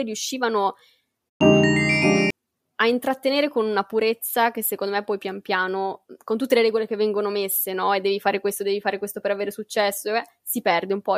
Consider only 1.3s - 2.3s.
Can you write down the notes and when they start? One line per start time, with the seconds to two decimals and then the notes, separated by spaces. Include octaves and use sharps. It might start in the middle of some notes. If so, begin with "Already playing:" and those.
1.40 F2 D3 G#3 D#4 G4 F7
1.63 A#6
1.76 C7
1.89 D7
2.02 F3 G#3 D4 G4 D#7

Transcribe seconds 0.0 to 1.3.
riuscivano a